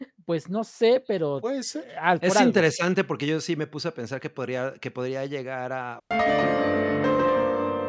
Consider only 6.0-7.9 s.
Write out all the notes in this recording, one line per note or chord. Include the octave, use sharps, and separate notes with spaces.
A3 F5
D#5
D3 D5
F3 D#5
G2
A3
D3
G2 C5
F3 C5
D5
A#3
G2